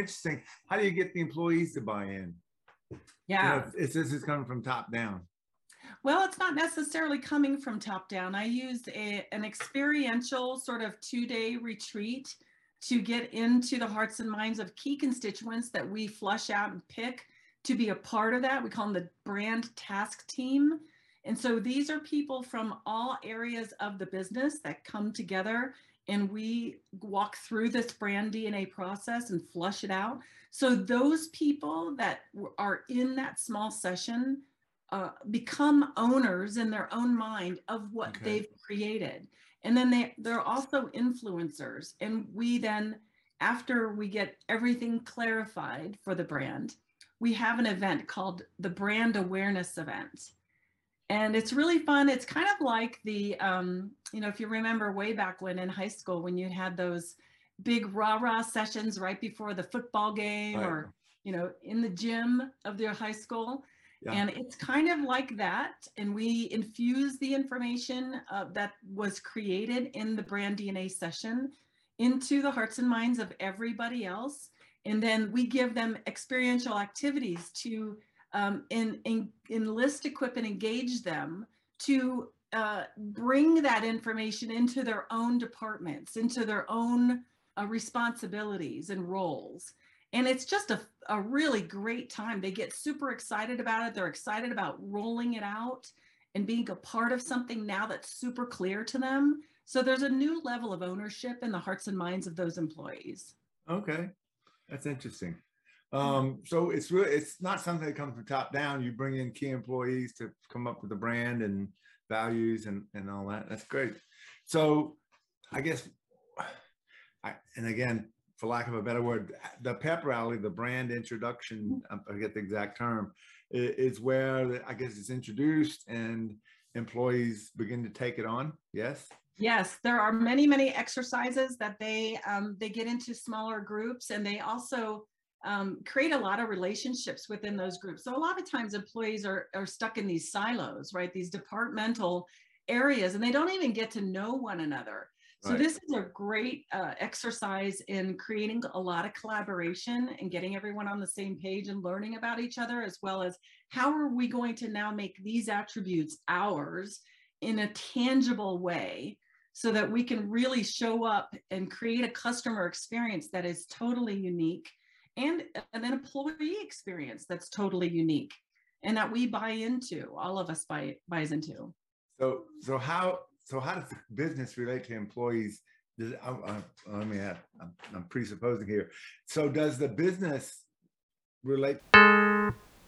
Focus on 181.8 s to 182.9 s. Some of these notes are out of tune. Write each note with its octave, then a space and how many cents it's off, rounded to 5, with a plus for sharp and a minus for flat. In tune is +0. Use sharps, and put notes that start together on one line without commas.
G#3 +0 A4 -5